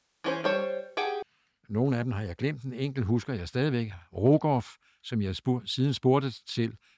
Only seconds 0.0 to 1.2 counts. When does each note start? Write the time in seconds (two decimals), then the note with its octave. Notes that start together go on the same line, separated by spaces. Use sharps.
0.24 E3 C#4 C5
0.44 G3 C5 C#5
0.97 G4 G#4 F#5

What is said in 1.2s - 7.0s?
Nogle af dem har jeg glemt, en enkelt husker jeg stadigvæk. Rogov, som jeg spur- siden spurgte til